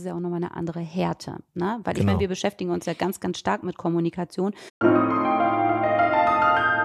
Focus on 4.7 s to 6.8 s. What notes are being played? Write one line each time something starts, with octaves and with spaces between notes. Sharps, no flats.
A2 F3 C4 D#4 F6
D#6
C6
G5
F5
F5
D#5
F5
A5
D#6
F6
G6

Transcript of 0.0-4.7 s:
ist ja auch nochmal eine andere Härte. Ne? Weil genau. ich meine, wir beschäftigen uns ja ganz, ganz stark mit Kommunikation